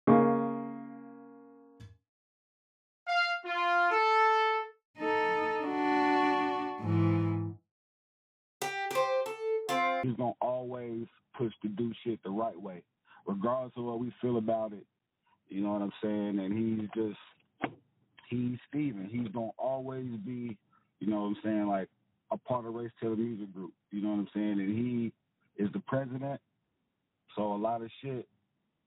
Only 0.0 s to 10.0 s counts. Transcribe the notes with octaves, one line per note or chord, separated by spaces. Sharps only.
C#3 A#3 D#4 G#4
F5
F4
A4
D#4 A4
D4 F#4
G#2 E3
G4
G4 C5
A4
C4 F4